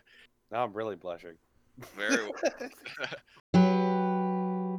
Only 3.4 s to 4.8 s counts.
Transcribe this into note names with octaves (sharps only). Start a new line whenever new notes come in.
F#3 G4 B4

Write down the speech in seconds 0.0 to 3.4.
I'm really blushing. Very well.